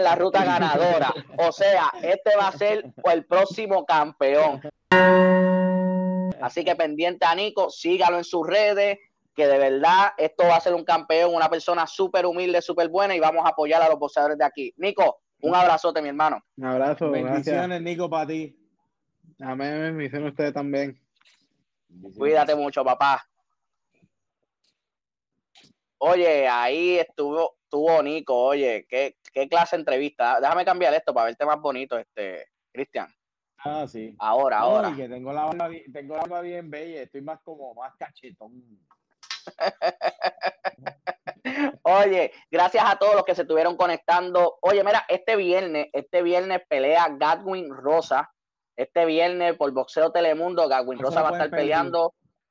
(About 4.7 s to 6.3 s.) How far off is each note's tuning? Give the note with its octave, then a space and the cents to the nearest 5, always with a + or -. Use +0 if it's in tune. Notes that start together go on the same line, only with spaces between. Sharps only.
F#3 +0 A#5 -5